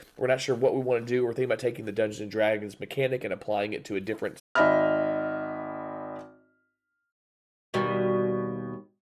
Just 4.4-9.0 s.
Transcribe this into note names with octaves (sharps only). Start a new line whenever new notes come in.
G#1 D#4 D#5 E5 B5 F6
D#2 B2 G3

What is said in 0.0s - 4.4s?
We're not sure what we want to do. We're thinking about taking the Dungeons and Dragons mechanic and applying it to a different